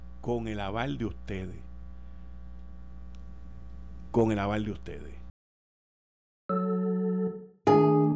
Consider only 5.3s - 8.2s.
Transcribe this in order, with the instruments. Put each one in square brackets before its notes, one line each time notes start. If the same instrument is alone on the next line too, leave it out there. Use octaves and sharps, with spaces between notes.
[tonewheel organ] F#3 A4
[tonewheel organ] D#3 A3 D4 [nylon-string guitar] G#4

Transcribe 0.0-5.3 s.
con el aval de ustedes, con el aval de ustedes.